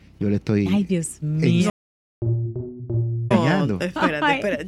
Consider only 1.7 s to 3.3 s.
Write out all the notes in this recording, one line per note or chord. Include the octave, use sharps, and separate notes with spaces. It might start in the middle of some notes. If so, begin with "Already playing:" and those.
A#2
B2
A#2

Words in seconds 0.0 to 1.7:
yo le estoy Ay, Dios mío.